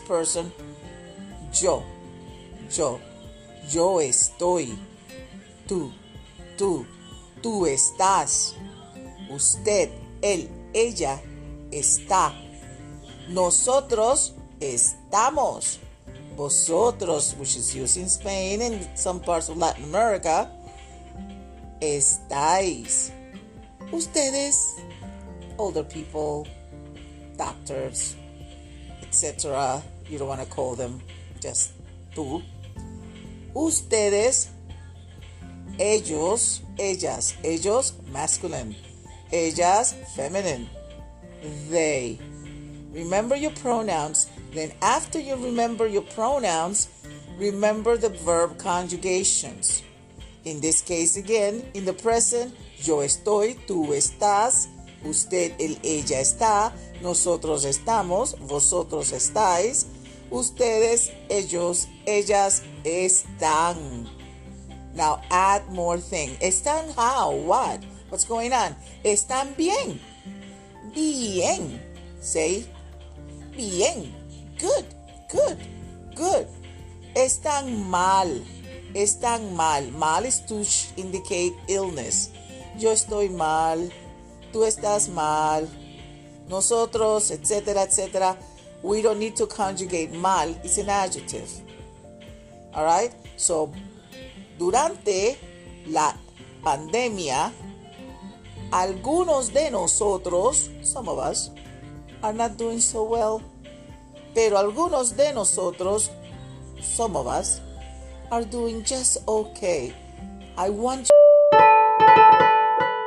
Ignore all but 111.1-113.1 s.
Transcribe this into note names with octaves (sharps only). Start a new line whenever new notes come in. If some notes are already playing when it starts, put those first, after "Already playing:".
Already playing: D5
A4
B4
A4
B4
A4
A4
B4
B4